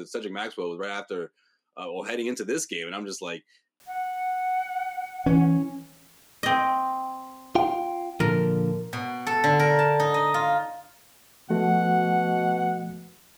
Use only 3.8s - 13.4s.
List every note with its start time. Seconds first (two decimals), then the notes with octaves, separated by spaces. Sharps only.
3.87 F#5
5.26 E3 C#4
6.43 C4 D#5
7.55 F4 F5 G5
8.20 A#2 D3 F3 A#4
8.93 B2
9.27 A4
9.44 D3
9.59 A#4
9.79 A5
10.00 D#4
10.14 D#5
10.34 F4
11.50 B2 F3 A3 F#4 F#5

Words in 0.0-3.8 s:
Cedric Maxwell was right after uh, well heading into this game, and I'm just like,